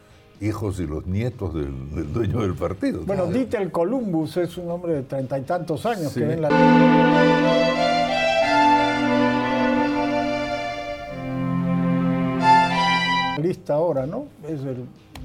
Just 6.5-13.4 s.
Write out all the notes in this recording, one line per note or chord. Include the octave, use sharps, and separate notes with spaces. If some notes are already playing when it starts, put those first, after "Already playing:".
Already playing: E3 B3 D4 A4 C5
B4 D5
C5 E5
D5 F5
E5 G5
B2 B3 D4 F5 A5
D5 F5
B4 D5
C5 E5
D5 F5
C3 F3 C4
F5 A5
G5 B5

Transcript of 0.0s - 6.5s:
hijos y los nietos del, dueño del partido. Bueno, Dieter Columbus es un hombre de treinta y tantos años que ve en la